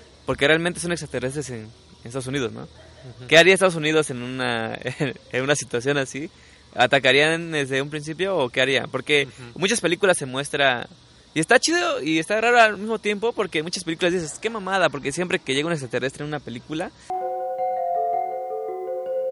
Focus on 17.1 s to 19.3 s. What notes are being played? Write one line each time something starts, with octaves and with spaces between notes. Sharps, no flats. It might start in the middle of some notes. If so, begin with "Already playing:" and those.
Already playing: F#4 F#5
C5
C5
C5 F#5
C5 F5
A4 F5
F#4 F#5
C5
A4
F#4
C5
C5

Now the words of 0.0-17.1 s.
porque realmente son extraterrestres en, en Estados Unidos, ¿no? ¿Qué haría Estados Unidos en una, en una situación así? ¿Atacarían desde un principio o qué harían? Porque en muchas películas se muestra... Y está chido y está raro al mismo tiempo porque muchas películas dices, qué mamada, porque siempre que llega un extraterrestre en una película,